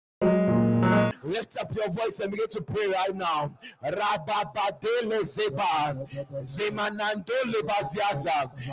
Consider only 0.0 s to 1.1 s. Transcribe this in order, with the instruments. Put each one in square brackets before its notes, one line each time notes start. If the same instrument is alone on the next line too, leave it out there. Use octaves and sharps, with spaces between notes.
[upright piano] F#3 [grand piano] G#3
[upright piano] A#2
A#2
[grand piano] F#3
G#3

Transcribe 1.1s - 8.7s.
Lift up your voice and begin to pray right now. Rababadele Zeba, Zemanandole Baziaza,